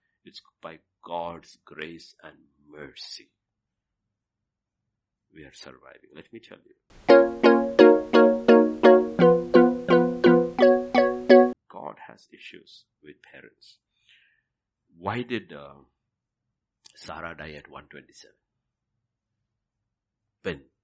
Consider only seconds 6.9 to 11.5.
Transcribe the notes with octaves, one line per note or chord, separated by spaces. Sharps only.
A#3 C#4 F4 A#4 C#5
A#3 C#4 F4 A#4 C#5
A#3 D#4 F#4 A#4 C#5
A#3 D#4 F#4 A#4 C#5
A#3 D#4 F#4 A#4 C#5
A#3 D#4 F#4 A#4 C#5
F3 B3 F4 B4
F3 B3 F4 B4
F3 B3 F4 B4
F3 B3 F4 B4
B3 F#4 C#5
B3 F#4 C#5
B3 F#4 C#5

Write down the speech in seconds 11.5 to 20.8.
God has issues with parents. Why did uh, Sarah die at 127? When